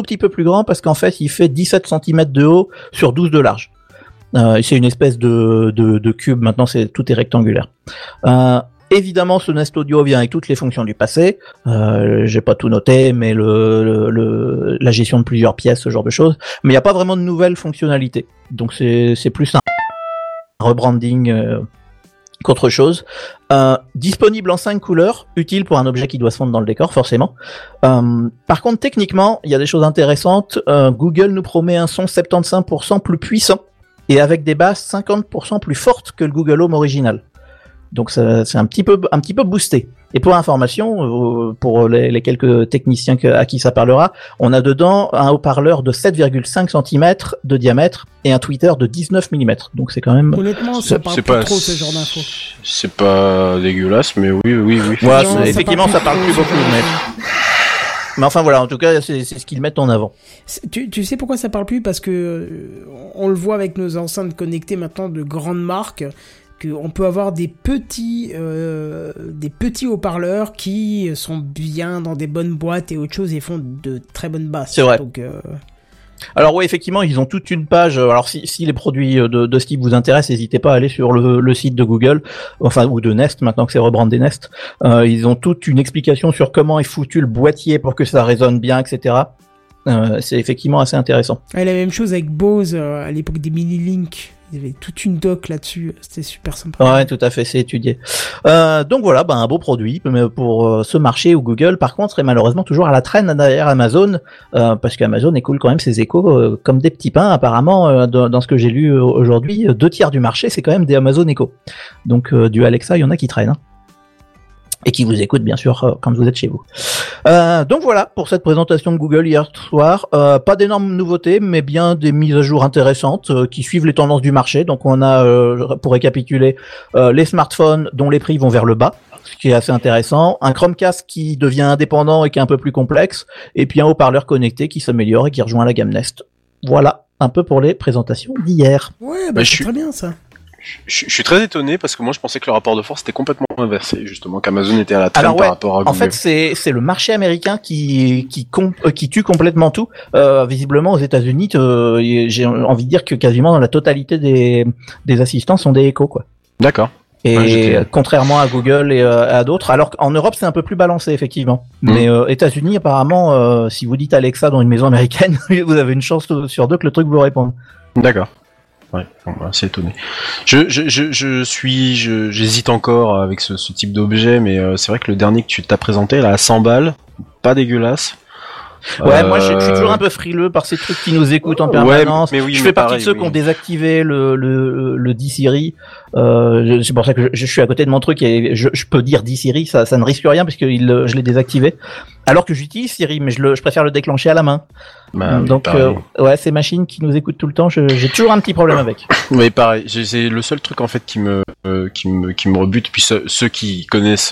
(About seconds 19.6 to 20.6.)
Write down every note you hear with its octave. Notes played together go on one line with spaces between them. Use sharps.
F5
A5
E5